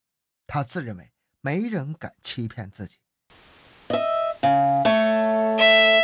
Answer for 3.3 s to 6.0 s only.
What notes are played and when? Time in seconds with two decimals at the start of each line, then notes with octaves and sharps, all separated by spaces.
3.90 D#5 E5
4.43 C#3
4.85 A3 A4 C#5
5.58 E5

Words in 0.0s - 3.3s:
他自认为。没人敢欺骗自己，